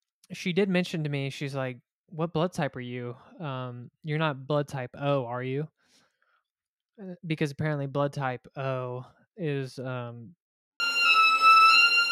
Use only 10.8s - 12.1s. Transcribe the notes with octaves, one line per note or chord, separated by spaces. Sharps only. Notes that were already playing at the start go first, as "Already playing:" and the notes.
Already playing: F6
E6
E6
F6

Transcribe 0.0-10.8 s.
she did mention to me, she's like, "What blood type are you? Um, you're not blood type O, are you?" Uh, Because apparently, blood type O is um,